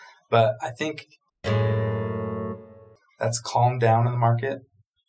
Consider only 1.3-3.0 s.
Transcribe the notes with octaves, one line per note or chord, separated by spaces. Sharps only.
F#2 A2 G#3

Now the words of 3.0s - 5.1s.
that's calmed down in the market.